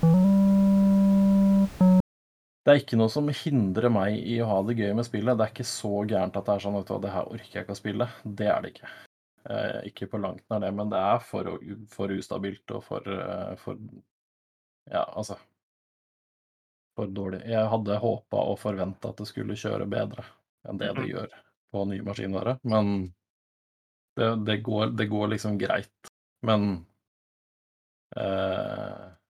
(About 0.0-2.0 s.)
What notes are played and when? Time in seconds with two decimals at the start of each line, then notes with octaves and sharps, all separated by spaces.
0.03 E3
0.14 F#3
0.24 G3
1.81 F#3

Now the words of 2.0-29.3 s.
det er ikke noe som hindrer meg i å ha det gøy med spillet. Det er ikke så gærent at det er sånn at det her orker jeg ikke å spille. Det er det ikke. Eh, Ikke på langt nær det, men det er for, for ustabilt og for, eh, for Ja, altså For dårlig. Jeg hadde håpa og forventa at det skulle kjøre bedre enn det det Mhm. gjør på nye maskinvare, men det, det, går, det går liksom greit. Men eh,